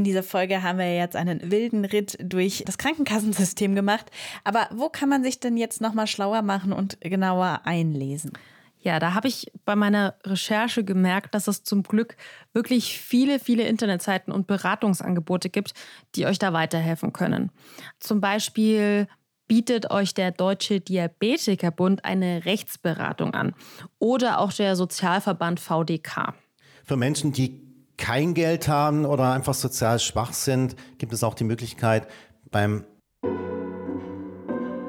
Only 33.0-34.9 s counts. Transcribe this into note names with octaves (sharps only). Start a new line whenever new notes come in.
F#2 F#3 A3 B4
G2 F#3 C4
D3 F#3 B3 D4 C5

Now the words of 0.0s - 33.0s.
dieser Folge haben wir jetzt einen wilden Ritt durch das Krankenkassensystem gemacht. Aber wo kann man sich denn jetzt nochmal schlauer machen und genauer einlesen? Ja, da habe ich bei meiner Recherche gemerkt, dass es zum Glück wirklich viele, viele Internetseiten und Beratungsangebote gibt, die euch da weiterhelfen können. Zum Beispiel bietet euch der Deutsche Diabetikerbund eine Rechtsberatung an oder auch der Sozialverband VDK. Für Menschen, die kein Geld haben oder einfach sozial schwach sind, gibt es auch die Möglichkeit, beim